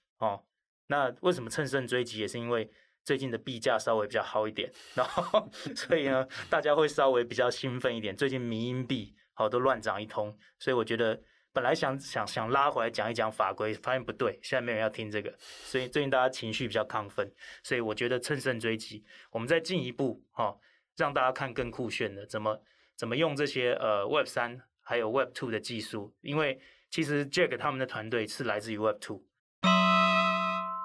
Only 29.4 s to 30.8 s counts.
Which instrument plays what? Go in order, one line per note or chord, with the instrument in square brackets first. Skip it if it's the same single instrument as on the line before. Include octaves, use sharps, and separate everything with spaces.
[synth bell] F#3 [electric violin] E5 D#6 [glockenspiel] C6 E6